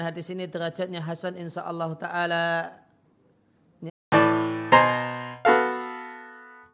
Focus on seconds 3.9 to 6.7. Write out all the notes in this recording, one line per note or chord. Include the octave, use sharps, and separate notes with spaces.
A2 E3 D5 A5
B2 C5 G#5 A#5
B3 F#4 A4 F5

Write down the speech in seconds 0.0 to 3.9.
hadis ini derajatnya hasan insyaallah taala. Ini